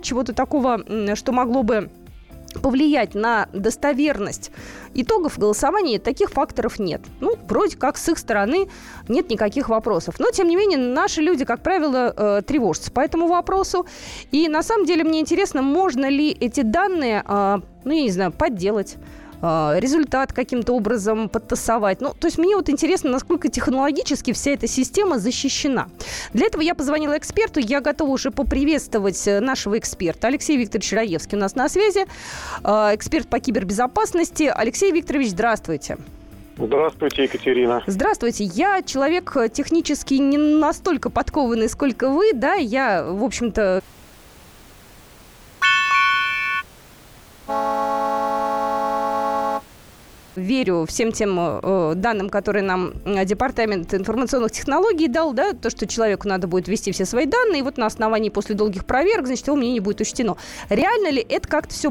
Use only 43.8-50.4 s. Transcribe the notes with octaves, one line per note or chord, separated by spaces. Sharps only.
C#6 F#6 A6 C#7 E7 G7
C#6 D7
A3 C#4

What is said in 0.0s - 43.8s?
чего-то такого, что могло бы повлиять на достоверность итогов голосования таких факторов нет. Ну, вроде как с их стороны нет никаких вопросов. Но, тем не менее, наши люди, как правило, э, тревожатся по этому вопросу. И на самом деле мне интересно, можно ли эти данные, э, ну, я не знаю, подделать а, результат каким-то образом подтасовать. Ну, то есть мне вот интересно, насколько технологически вся эта система защищена. Для этого я позвонила эксперту, я готова уже поприветствовать э, нашего эксперта. Алексей Викторович Раевский у нас на связи, а, эксперт по кибербезопасности. Алексей Викторович, здравствуйте. Здравствуйте, Екатерина. Здравствуйте. Я человек технически не настолько подкованный, сколько вы, да. Я, в общем-то,